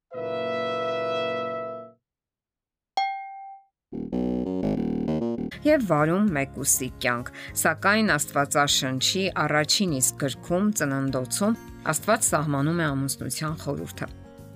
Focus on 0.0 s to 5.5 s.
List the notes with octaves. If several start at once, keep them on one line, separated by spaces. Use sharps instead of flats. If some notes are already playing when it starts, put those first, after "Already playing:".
F#1 A#2 A#3 B4 E5
G5
D#1
B1
F#2
G#1
D#1
D#2
A#2
D#1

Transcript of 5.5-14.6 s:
եւ վարում մեկուսի կյանք։ Սակայն Աստվածաշնչի առաջին իսկ գրքում ծննդոցում Աստված սահմանում է ամուսնության խորհուրդը։